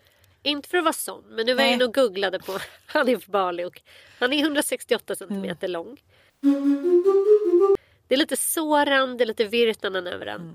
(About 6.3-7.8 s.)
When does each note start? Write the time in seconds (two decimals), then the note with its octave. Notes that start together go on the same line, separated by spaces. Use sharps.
6.43 C#4
6.64 C#4
6.83 F4
7.04 G4
7.25 G#4
7.44 F4
7.59 G4